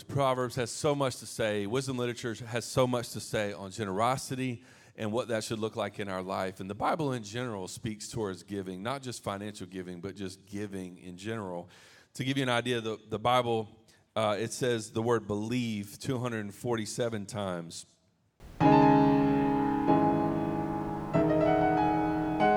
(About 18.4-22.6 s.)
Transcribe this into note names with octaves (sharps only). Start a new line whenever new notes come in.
D#2 C#3 G#3 G#5
A5
G#5
G#1 F#2 E3 G#3 G#5
E1 D#2 D#3 E5
D#5
E5
F#5
F#5
G#5
G#3 F#5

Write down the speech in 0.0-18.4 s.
Proverbs has so much to say. Wisdom literature has so much to say on generosity and what that should look like in our life. And the Bible in general speaks towards giving, not just financial giving, but just giving in general. To give you an idea, the, the Bible uh, it says the word believe 247 times